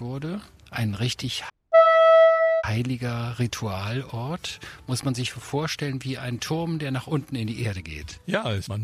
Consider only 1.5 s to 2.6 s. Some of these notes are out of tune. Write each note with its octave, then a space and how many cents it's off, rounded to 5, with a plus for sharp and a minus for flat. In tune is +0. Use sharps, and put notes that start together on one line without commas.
E5 -20